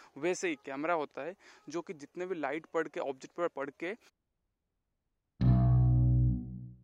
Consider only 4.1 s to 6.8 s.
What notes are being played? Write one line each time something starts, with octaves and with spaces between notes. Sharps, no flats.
B1